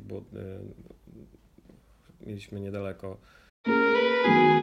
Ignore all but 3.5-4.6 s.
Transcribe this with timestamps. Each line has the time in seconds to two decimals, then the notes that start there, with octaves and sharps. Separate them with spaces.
3.66 A#3 C#4 G#4 A#4
3.95 B4
4.24 D#3 F#3 B3 F#4 G#4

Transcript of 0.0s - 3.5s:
bo e, mieliśmy niedaleko